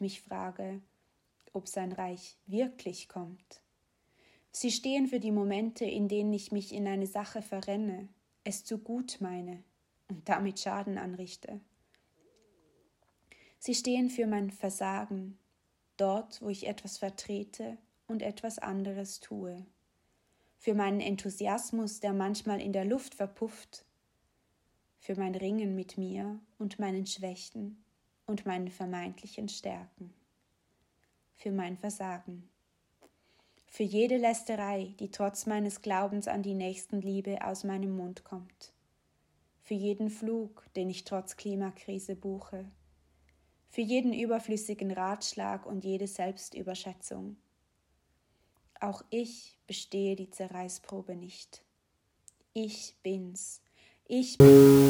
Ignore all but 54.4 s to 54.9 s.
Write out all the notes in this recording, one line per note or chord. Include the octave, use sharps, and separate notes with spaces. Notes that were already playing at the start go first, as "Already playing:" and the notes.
Already playing: C#3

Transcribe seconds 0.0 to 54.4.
mich frage, ob sein Reich wirklich kommt. Sie stehen für die Momente, in denen ich mich in eine Sache verrenne, es zu gut meine und damit Schaden anrichte. Sie stehen für mein Versagen, dort, wo ich etwas vertrete und etwas anderes tue, für meinen Enthusiasmus, der manchmal in der Luft verpufft, für mein Ringen mit mir und meinen Schwächen und meinen vermeintlichen Stärken, für mein Versagen, für jede Lästerei, die trotz meines Glaubens an die Nächstenliebe aus meinem Mund kommt, für jeden Flug, den ich trotz Klimakrise buche, für jeden überflüssigen Ratschlag und jede Selbstüberschätzung. Auch ich bestehe die Zerreißprobe nicht. Ich bin's. Ich